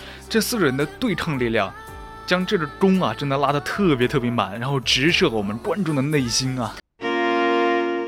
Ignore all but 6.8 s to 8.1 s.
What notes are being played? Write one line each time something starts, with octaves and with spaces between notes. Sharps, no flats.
A#3 C#4 F4 A#4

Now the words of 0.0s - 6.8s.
这四个人的对抗力量。将这个弓啊，真的拉得特别特别满，然后直射我们观众的内心啊。